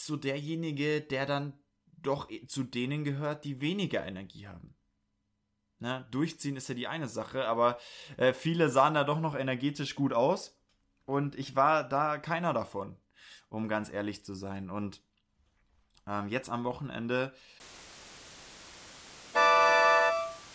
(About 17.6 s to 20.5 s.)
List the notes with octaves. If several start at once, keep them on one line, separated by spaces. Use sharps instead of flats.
B4 D5 E5 A5 D6